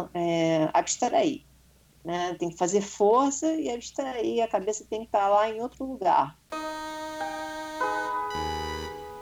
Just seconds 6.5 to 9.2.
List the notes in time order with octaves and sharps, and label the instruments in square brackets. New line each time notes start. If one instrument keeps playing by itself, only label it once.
[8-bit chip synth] D#4 [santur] D#5
[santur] G5
G#4 B4
[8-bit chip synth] D#2 B5